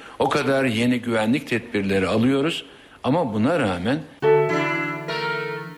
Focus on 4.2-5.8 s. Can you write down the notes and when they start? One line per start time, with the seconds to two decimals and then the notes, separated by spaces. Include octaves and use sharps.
4.22 D3 F#4 A4 E5
4.49 D3 E3 D4 E4
5.08 A3 A#4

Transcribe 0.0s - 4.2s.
O kadar yeni güvenlik tedbirleri alıyoruz. Ama buna rağmen